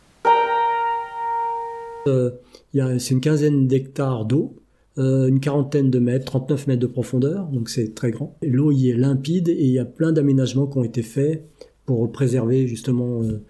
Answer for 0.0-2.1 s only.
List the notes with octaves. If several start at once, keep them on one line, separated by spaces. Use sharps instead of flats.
A#4 G5 A#5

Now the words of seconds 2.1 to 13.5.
Euh, c'est une quinzaine d'hectares d'eau. une quarantaine de mètres, 39 mètres de profondeur, donc c'est très grand. L'eau y est limpide et il y a plein d'aménagements qui ont été faits pour préserver justement